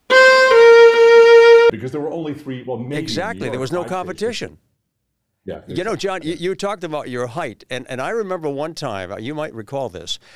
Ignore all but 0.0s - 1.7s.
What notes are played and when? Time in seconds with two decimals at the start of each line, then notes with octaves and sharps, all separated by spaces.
0.11 C5
0.54 A#4
0.97 A#4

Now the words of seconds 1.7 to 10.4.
Because there were only three, well, maybe exactly. There was no competition. Stations. Yeah, you know, John, you, you, talked about your height, and, and I remember one time, uh, you might recall this.